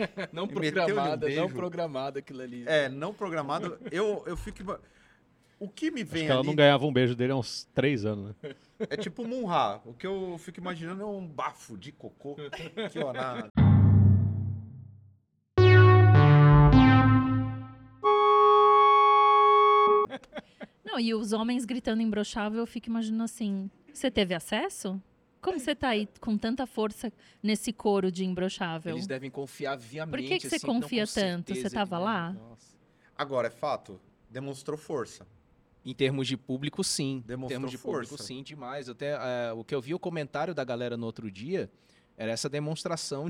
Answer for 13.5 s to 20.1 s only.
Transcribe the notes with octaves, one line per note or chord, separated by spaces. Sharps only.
G2 C3 D#3 A3
G#2 F#4
D3
A1
A2 C4
G#4 C#6